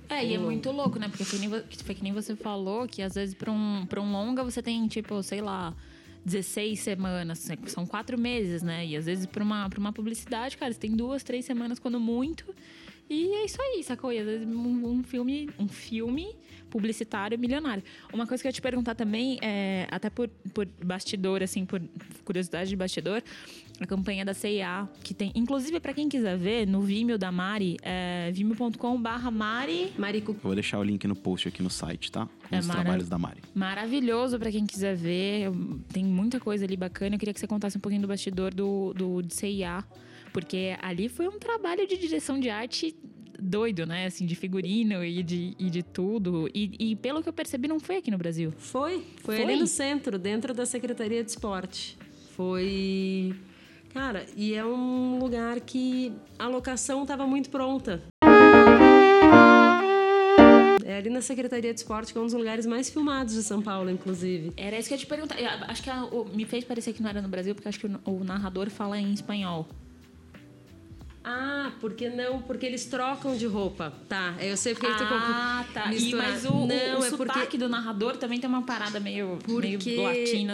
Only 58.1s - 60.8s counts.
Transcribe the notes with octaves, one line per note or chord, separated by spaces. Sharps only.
D#4
A#3 D4 G#4
C4 D#4
A#3 D4
A#3 D4
C4 D#4 G4
D#4
A#3 D4 F4
G4
A#3 D4